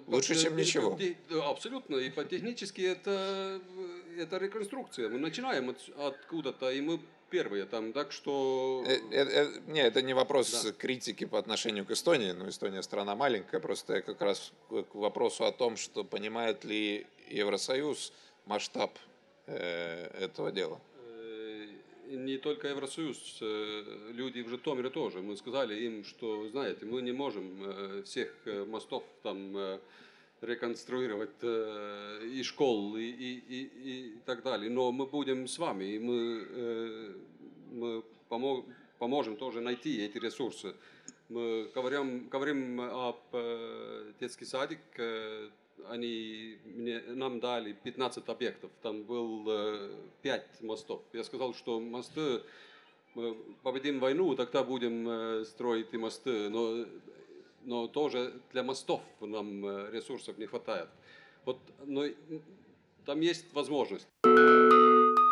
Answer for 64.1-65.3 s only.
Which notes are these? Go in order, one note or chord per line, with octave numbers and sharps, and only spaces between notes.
B3 F#4 A4 E6
F#6
E6
D#6
D#6